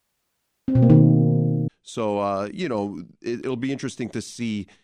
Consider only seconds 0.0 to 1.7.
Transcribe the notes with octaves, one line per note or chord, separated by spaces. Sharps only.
C4
B2
A#3
D#3